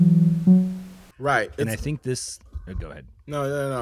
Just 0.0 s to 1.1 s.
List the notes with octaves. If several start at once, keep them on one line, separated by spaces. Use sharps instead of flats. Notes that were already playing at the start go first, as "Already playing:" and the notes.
Already playing: E3 F#3
F#3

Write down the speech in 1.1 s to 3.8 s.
right. And I think this oh, go ahead. no, no, no.